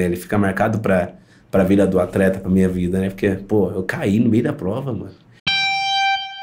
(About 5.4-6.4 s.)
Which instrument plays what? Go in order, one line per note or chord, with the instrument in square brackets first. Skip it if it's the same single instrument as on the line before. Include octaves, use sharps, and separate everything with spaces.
[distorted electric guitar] G5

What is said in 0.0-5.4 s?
Ele fica marcado pra, pra vida do atleta, pra minha vida, né? Porque, pô, eu caí no meio da prova, mano.